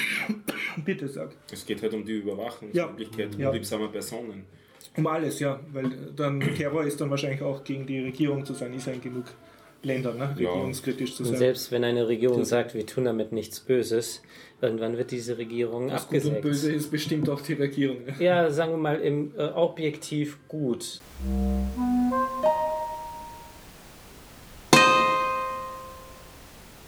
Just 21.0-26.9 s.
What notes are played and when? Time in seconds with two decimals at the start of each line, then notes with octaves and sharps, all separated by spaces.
21.15 C2
21.76 B3
22.11 C5
22.43 D#5 A#5
24.73 C5 D#5